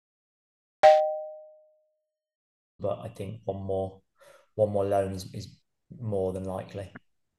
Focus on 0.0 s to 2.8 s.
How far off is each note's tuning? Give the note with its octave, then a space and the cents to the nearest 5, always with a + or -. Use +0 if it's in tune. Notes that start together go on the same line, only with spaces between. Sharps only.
D#5 -15 G5 -20